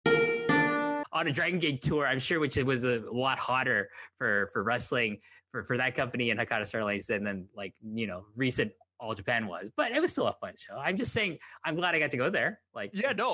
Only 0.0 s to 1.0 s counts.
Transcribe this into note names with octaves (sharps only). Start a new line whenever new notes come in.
A#4
D4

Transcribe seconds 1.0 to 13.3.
on a Dragon Gate tour. I'm sure which was a lot hotter for for wrestling for for that company and Hakata Star Lanes than than like you know recent all Japan was, but it was still a fun show. I'm just saying, I'm glad I got to go there. Like, yeah, no,